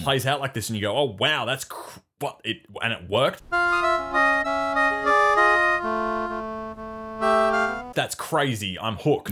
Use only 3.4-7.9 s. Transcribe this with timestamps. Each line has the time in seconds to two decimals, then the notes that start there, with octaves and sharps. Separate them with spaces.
3.52 F4 F5 F6
3.72 D#6
3.83 E5 E6
3.98 C#4
4.14 D#5 D#6
4.44 C#4 E5 E6
4.76 D#5 D#6
4.91 G#4
5.06 D5 D6
5.37 F4 D#5 D#6
5.83 A3
6.29 A3
6.76 A3
7.21 G4 E5 E6
7.53 F5 F6
7.67 B3